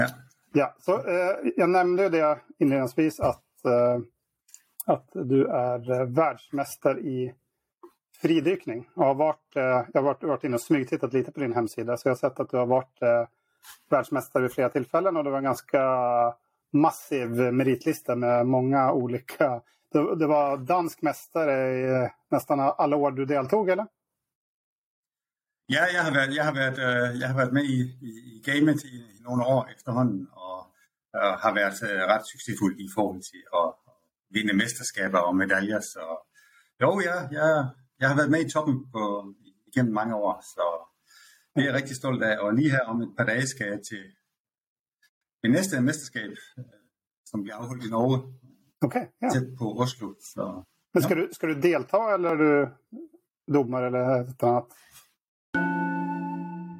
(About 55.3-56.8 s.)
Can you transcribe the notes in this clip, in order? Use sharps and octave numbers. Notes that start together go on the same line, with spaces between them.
F3 C#4 E4 A5 F#6